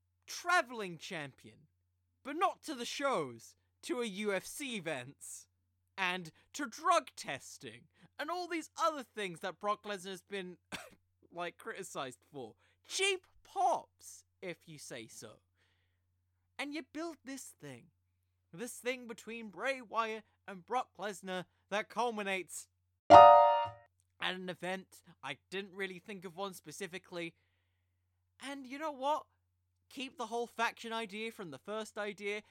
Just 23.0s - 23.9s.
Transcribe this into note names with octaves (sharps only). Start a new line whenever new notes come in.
D5 F5 F#5 A#5 D#6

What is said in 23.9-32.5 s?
at an event. I didn't really think of one specifically. And you know what? Keep the whole faction idea from the first idea.